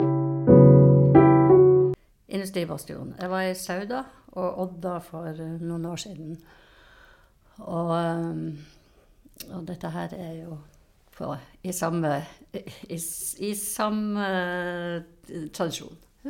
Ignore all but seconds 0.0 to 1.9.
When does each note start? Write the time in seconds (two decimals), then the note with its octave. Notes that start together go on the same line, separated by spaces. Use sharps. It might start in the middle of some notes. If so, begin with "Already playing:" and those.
Already playing: C#3 E4 G4
0.47 E2 C#3 F#3 B3
1.15 E4 G4
1.49 F#4